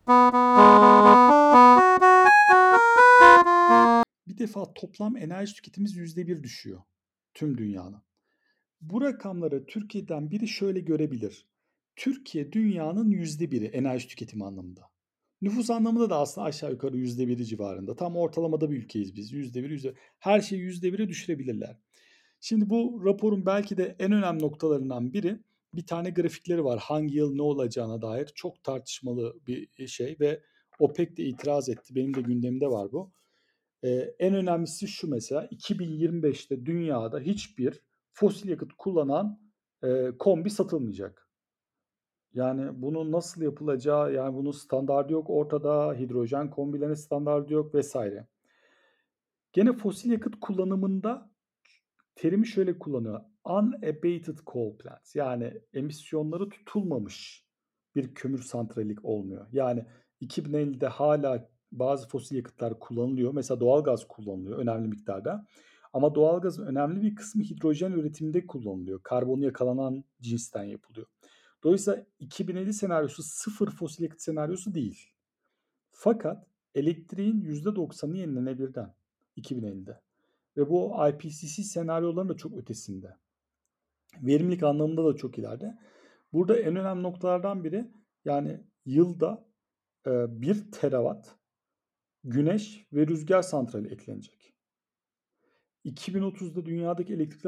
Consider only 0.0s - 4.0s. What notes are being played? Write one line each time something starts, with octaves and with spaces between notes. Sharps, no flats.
B3
B3
G#3
B3
B3
D4
B3
F#4
F#4
G#5
F#4
A#4
B4
F4
F4
A#3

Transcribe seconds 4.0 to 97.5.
Bir defa toplam enerji tüketimimiz %1 düşüyor tüm dünyanın. Bu rakamları Türkiye'den biri şöyle görebilir. Türkiye dünyanın %1'i enerji tüketimi anlamında. Nüfus anlamında da aslında aşağı yukarı %1'i civarında. Tam ortalamada bir ülkeyiz biz. %1, %1. Her şeyi %1'e düşürebilirler. Şimdi bu raporun belki de en önemli noktalarından biri bir tane grafikleri var. Hangi yıl ne olacağına dair çok tartışmalı bir şey ve OPEC de itiraz etti. Benim de gündemimde var bu. Ee, en önemlisi şu mesela 2025'te dünyada hiçbir fosil yakıt kullanan e, kombi satılmayacak. Yani bunun nasıl yapılacağı yani bunun standardı yok ortada. Hidrojen kombilerinin standardı yok vesaire. Gene fosil yakıt kullanımında terimi şöyle kullanıyor. Unabated coal plants yani emisyonları tutulmamış bir kömür santralik olmuyor. Yani 2050'de hala bazı fosil yakıtlar kullanılıyor. Mesela doğalgaz kullanılıyor önemli miktarda. Ama doğalgazın önemli bir kısmı hidrojen üretiminde kullanılıyor. Karbonu yakalanan cinsten yapılıyor. Dolayısıyla 2050 senaryosu sıfır fosil yakıt senaryosu değil. Fakat elektriğin %90'ı yenilenebilirden 2050'de. Ve bu IPCC senaryoların da çok ötesinde. Verimlilik anlamında da çok ileride. Burada en önemli noktalardan biri yani yılda e, 1 terawatt güneş ve rüzgar santrali eklenecek. 2030'da dünyadaki elektrikli